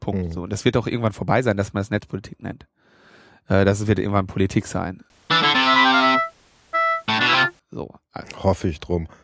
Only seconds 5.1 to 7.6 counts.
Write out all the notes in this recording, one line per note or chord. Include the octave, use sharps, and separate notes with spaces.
E3 D4
D3 E4
C3 A4
E5
B5
G5
F5
E5
E5
A2
B2 D4
E4
C3
F4